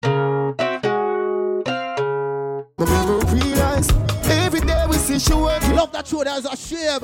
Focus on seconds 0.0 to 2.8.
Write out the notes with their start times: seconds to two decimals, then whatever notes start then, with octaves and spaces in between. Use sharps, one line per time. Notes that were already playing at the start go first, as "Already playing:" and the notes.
0.03 C#3 A#3
0.59 C4 F#4 E5
0.83 G#3 F#4
1.66 C4 F5
1.97 C#3